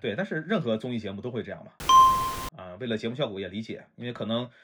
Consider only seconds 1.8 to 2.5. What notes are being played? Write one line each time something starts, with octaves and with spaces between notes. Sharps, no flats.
C6